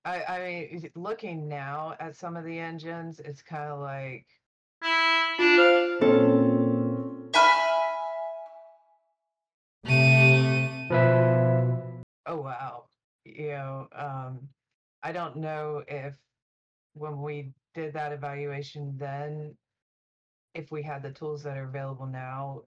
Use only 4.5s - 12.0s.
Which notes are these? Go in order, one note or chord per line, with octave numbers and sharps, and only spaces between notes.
E4
D4 F4
C5 F5
A#2 C4 C#4 A4
E5 G#5 B5 F6
C3 A3 D#7
B2 F3 B4 E5